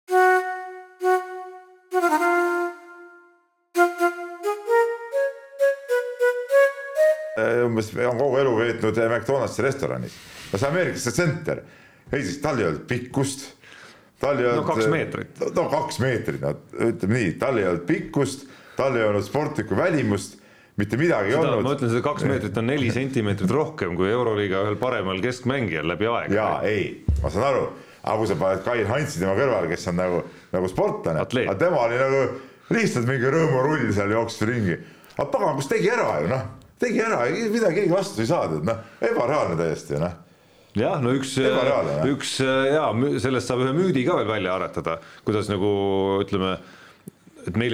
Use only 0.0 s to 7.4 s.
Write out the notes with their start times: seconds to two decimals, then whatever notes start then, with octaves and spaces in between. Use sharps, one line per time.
0.10 F#4
1.01 F#4
1.92 F#4
2.01 F4
2.10 D#4
2.19 F4
3.75 F4
3.99 F4
4.44 G#4
4.67 A#4
5.13 C#5
5.60 C#5
5.89 B4
6.20 B4
6.51 C#5
6.97 D#5